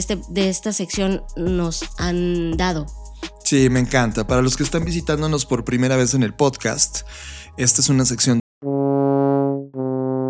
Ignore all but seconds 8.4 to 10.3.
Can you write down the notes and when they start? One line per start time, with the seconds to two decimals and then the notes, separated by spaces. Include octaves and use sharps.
8.64 C#3
9.76 C3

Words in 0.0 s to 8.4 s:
este, de esta sección nos han dado. Sí, me encanta. Para los que están visitándonos por primera vez en el podcast, esta es una sección